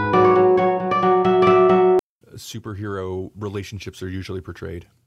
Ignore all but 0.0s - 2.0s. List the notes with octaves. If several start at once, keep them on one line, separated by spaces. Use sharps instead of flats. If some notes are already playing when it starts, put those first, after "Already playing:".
Already playing: G#2 B4
F#3 D5
C#5
F#3
F#3 C#5
F#3
D5
F#3
F#3 E5
F#3 D5 E5
F#3 E5